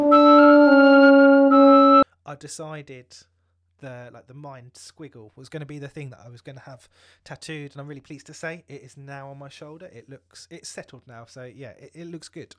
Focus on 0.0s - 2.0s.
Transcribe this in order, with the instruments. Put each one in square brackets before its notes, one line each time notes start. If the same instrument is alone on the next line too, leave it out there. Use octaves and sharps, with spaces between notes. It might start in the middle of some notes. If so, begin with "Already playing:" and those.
Already playing: [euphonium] D4
[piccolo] E6
F6
[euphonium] C#4
[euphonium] C#4 [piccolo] E6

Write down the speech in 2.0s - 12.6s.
I decided the like the mind squiggle was going to be the thing that I was going to have tattooed, and I'm really pleased to say it is now on my shoulder. It looks it's settled now, so yeah, it, it looks good.